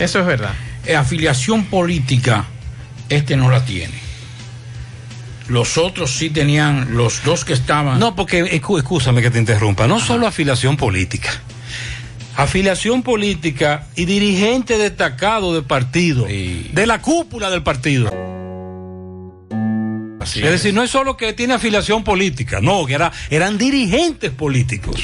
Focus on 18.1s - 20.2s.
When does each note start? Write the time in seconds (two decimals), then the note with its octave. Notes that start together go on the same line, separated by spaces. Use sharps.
18.11 F#2
19.51 A2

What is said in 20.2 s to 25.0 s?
Así es, es. decir, no es solo que tiene afiliación política, no, que era, eran dirigentes políticos.